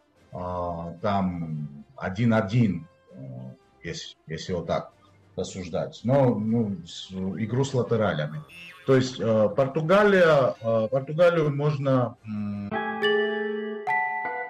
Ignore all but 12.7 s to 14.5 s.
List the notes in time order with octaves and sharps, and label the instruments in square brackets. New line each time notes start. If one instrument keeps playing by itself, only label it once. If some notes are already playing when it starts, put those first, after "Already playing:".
[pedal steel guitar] A3 G4 G#5
[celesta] G#4 A6 F#7
F#5 A5 B6
[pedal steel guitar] B4 F5 F#5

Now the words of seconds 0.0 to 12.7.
а, там 1-1, э, если, если вот так рассуждать, но ну, игру с латералями. То есть э, Португалия, э, Португалию можно